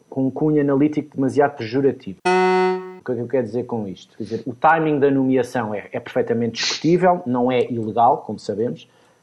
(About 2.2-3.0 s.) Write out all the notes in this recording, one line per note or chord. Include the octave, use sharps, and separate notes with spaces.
F#3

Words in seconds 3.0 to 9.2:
O que é que eu quero dizer com isto? Quer dizer, o timing da nomeação é, é perfeitamente discutível, não é ilegal, como sabemos,